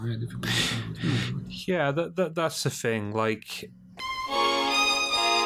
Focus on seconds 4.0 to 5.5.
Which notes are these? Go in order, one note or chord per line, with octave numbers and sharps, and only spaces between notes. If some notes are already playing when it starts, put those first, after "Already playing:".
Already playing: C6
A#3 C#4 F4 G#4 C#6
D#6
A#3 F4 G#4 D#6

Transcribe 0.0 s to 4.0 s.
higher difficulty. yeah, that, that that's the thing. Like,